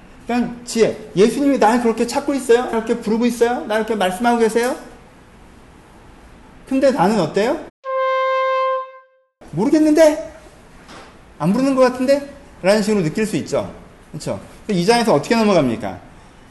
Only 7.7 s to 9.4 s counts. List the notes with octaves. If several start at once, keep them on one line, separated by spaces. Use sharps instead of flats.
C5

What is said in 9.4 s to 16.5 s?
모르겠는데? 안 부르는 것 같은데? 라는 식으로 느낄 수 있죠. 그렇죠? 이 장에서 어떻게 넘어갑니까?